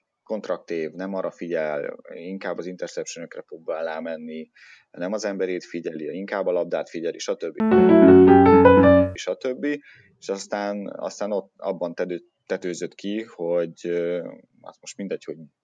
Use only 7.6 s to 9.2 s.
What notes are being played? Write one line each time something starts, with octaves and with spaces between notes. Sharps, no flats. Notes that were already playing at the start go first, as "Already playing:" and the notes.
Already playing: A3
F#4
F#3
E4
F#2
F#4
F#2 G4
A4
F#2
B4
F#2
D5